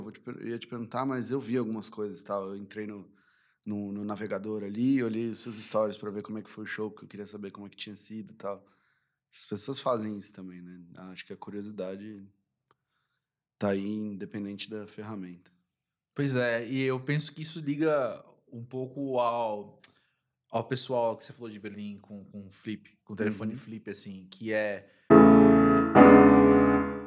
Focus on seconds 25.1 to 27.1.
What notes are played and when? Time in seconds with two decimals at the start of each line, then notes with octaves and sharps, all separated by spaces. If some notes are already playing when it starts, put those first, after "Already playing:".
Already playing: E2 C#3 E3 A3
25.95 E2 C#3 G#3 B3 D4